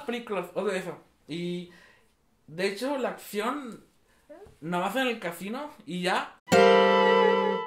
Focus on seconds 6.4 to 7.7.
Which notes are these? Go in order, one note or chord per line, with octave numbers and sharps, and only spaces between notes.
G3 A4 A#4 C5 F5 B5